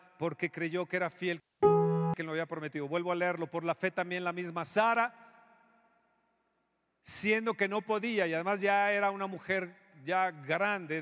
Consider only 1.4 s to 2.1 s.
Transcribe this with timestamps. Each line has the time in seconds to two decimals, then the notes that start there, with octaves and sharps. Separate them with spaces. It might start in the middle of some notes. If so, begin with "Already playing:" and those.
1.63 E3 G#4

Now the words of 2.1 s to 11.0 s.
que lo había prometido. Vuelvo a leerlo, por la fe también la misma Sara, siendo que no podía y además ya era una mujer ya grande